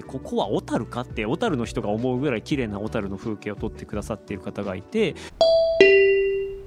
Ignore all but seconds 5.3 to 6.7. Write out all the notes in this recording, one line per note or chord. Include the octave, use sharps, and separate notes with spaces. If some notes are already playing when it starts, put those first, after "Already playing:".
E5
G4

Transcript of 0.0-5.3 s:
ここは小樽かって小樽の人が思うぐらい綺麗な小樽の風景を撮ってくださっている方がいて